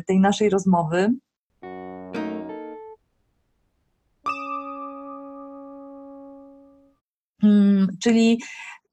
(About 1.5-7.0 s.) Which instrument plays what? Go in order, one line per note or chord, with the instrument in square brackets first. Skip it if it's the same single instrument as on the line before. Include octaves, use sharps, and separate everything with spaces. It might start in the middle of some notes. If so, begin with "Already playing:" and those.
[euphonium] F#2 [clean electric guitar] F#4
[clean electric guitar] A3 [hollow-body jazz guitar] A#3 D#4
[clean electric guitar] A4
[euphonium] C#4 [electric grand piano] D6 D#6 E7